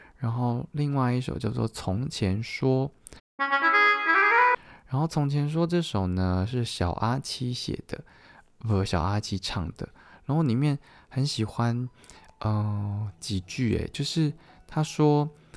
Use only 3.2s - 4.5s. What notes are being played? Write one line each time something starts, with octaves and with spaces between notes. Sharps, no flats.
C#4
C#4
E4
G#4
E4
G4
G#4
A#4
B4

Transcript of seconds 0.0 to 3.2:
然后另外一首叫做《从前说》。